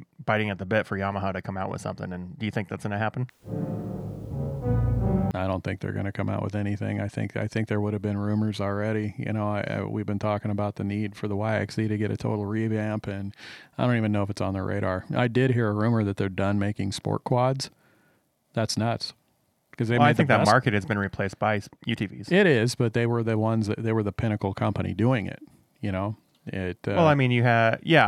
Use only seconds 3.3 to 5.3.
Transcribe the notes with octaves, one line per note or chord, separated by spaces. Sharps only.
A1 G#2 D3 F3 F#3
G#1
D#2 G#2 C#3
F1 A#1 F#2 A#2 C#3 B3
G#1 G2 C#3 F#3 G3